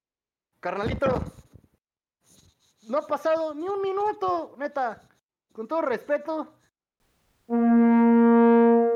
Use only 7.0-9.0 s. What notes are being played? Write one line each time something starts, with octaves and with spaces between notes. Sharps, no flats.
A#3